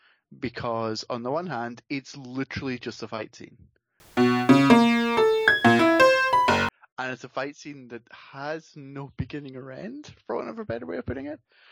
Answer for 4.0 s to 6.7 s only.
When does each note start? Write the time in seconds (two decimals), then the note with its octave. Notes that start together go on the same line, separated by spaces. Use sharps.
4.17 B2
4.49 C#3
4.70 A#3
5.17 A4
5.48 G#6
5.65 A#2
5.79 E4
6.00 C5
6.33 B5
6.48 F#1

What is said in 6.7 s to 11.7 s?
And it's a fight scene that has no beginning or end, for want of a better way of putting it.